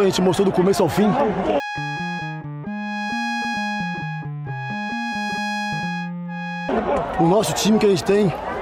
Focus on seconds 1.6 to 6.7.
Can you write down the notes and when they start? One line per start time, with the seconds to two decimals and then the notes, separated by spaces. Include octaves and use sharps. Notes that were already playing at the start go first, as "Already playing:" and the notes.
Already playing: G#5
1.77 D3
1.99 F3
2.21 D#3
2.44 D3
2.66 G#3 G#5
3.12 A#3
3.44 A#3
3.57 G#3
3.80 F3
3.97 F3
4.02 D#3
4.25 D3
4.47 C3 G#5
4.70 G#3
4.92 A#3
5.15 G#3
5.32 G3
5.37 G#3
5.72 D#3
5.83 F3
6.28 G#5